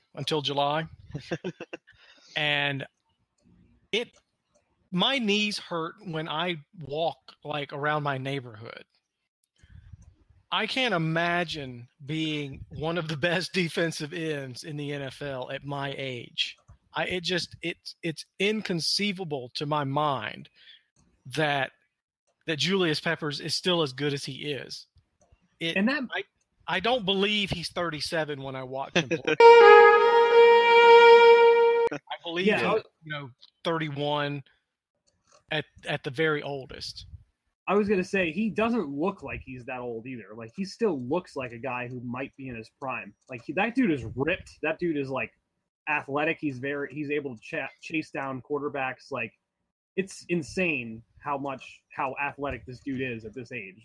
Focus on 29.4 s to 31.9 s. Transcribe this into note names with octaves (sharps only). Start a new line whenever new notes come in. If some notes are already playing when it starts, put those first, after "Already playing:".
Already playing: A#4
G#4
A#4
A#4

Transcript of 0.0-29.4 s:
until July, and it my knees hurt when I walk like around my neighborhood. I can't imagine being one of the best defensive ends in the NFL at my age. I it just it's it's inconceivable to my mind that that Julius Peppers is still as good as he is. It, And that I I don't believe he's 37 when I watch him play.